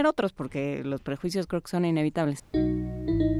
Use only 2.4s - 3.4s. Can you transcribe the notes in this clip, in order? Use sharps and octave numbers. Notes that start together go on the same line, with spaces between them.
B1 B2 F#3 D#4 F#4
G#1 G#2 E3 E4
D#4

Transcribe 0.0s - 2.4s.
otros, porque los prejuicios creo que son inevitables.